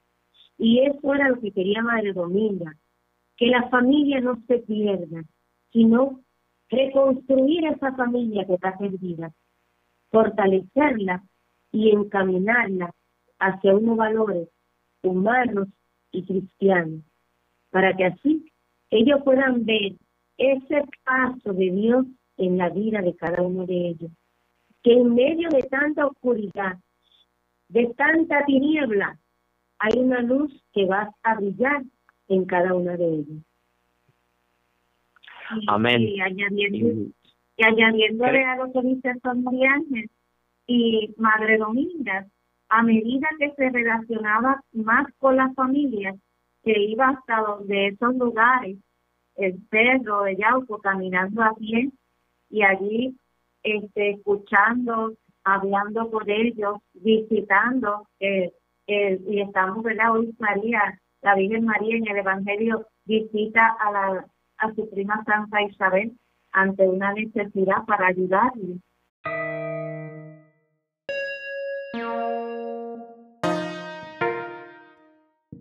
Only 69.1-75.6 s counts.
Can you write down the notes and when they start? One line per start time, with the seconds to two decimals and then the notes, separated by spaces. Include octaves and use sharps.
69.26 D#3 E5 D#6
71.09 C#5
71.94 A#3
73.43 F3 D#4 D#5
74.21 F4 A#4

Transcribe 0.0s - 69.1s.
Y eso era lo que quería Madre Dominga, que la familia no se pierda, sino reconstruir esa familia que está perdida, fortalecerla y encaminarla hacia unos valores humanos y cristianos, para que así ellos puedan ver ese paso de Dios en la vida de cada uno de ellos. Que en medio de tanta oscuridad, de tanta tiniebla, hay una luz que va a brillar en cada una de ellos. Amén. Y añadiendo, y añadiéndole a lo que dice San y Madre Dominga, a medida que se relacionaba más con las familias, que iba hasta donde esos lugares, el cerro de Yauco, caminando a pie, y allí este, escuchando, hablando con ellos, visitando, eh, y estamos, ¿verdad? Hoy María, la Virgen María en el Evangelio visita a, la, a su prima Santa Isabel ante una necesidad para ayudarle.